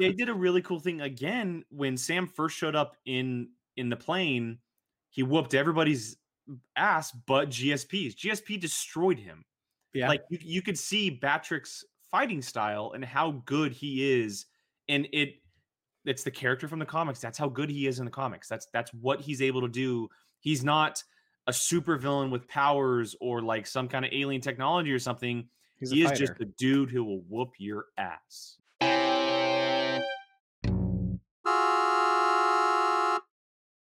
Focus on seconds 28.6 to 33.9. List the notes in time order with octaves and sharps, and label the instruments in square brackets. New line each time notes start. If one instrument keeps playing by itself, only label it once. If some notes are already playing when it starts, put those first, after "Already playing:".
[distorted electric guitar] C3 [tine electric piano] E4 G#5 [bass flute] C#5 [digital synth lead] G5
[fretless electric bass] A#1 F#2
[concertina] F4 F#4 G#4 E6 F6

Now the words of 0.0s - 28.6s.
they did a really cool thing again when Sam first showed up in in the plane. He whooped everybody's ass, but GSP's. GSP destroyed him. yeah. Like you, you could see Batroc's fighting style and how good he is, and it it's the character from the comics. That's how good he is in the comics. That's that's what he's able to do. He's not a super villain with powers or like some kind of alien technology or something. he's he is fighter. just a dude who will whoop your ass.